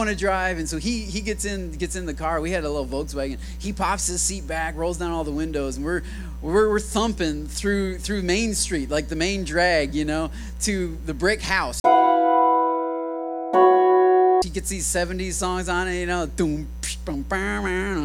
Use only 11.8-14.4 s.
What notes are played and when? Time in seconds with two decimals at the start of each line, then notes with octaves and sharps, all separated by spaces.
11.84 E4 B4 F5 F#5
13.53 F#4 C#5 B5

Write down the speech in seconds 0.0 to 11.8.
want to drive," and so he he gets in gets in the car. We had a little Volkswagen. He pops his seat back, rolls down all the windows, and we're we're, we're thumping through through Main Street, like the main drag, you know, to the brick house.